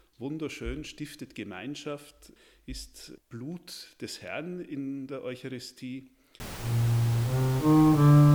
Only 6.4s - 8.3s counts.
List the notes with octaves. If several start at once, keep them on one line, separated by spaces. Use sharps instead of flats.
A#2
C3
D#3
D3